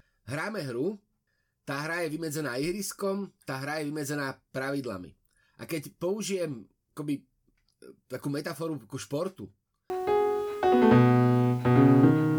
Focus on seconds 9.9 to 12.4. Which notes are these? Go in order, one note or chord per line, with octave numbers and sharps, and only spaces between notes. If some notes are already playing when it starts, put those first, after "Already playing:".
Already playing: F#4
G#4
F#4
B3
A3
B2
B2
C#3
D#3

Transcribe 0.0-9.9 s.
Hráme hru, tá hra je vymedzená ihriskom, tá hra je vymedzená pravidlami. A keď použijem akoby, takú metaforu ku športu,